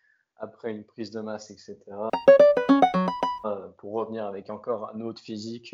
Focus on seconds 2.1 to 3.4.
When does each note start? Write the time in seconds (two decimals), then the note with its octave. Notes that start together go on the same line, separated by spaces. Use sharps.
2.13 A#5
2.28 C#5
2.39 D5
2.57 B4
2.69 C#4
2.82 F#5
2.94 F#3
3.08 B5
3.23 B5